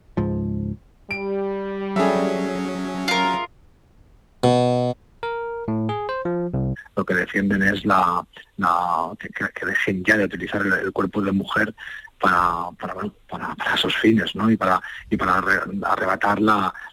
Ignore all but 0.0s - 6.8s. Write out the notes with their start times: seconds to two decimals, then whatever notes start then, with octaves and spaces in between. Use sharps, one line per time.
0.17 C#2 G#2 F3
1.11 G3 D7
1.96 F#3 C#4 G#4 A4 E5
3.08 F4 A#4
4.44 B2
5.23 A#4
5.68 A2
5.89 G#4
6.09 C5
6.25 F3
6.54 C2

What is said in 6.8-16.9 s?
lo que defienden es la, que, dejen ya de utilizar el, cuerpo de mujer para, para, esos fines, ¿no? Y para, y para arrebatar la,